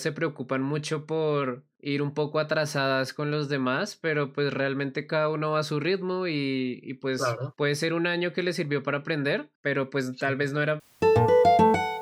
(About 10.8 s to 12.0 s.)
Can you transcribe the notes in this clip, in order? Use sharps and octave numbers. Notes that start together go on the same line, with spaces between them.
A4
A#2
B4
F5
A3
F#5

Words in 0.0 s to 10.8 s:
se preocupan mucho por ir un poco atrasadas con los demás, pero pues realmente cada uno va a su ritmo y, pues puede ser un año que le sirvió para aprender, pero pues tal vez no era